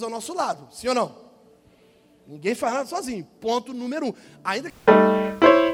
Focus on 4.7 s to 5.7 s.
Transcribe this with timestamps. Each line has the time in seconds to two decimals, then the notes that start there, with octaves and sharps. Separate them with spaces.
4.87 G3 A3 D#4
5.42 E4 C5 C#5